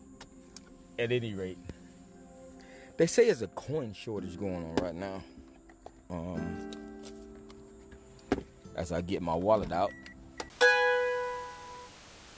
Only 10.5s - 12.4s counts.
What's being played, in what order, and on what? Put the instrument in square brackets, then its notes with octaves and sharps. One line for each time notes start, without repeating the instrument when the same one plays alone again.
[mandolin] B4 G#5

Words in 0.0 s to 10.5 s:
At any rate, they say there's a coin shortage going on right now. Um, as I get my wallet out